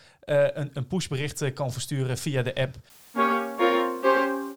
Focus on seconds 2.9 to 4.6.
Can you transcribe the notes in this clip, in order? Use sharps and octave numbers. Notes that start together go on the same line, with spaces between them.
A#3 C#4 G4 C#5
C4 F4 A#4 C#5
C#4 G4 C5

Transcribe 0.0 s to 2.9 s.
uh, een, een pushbericht eh, kan versturen via de app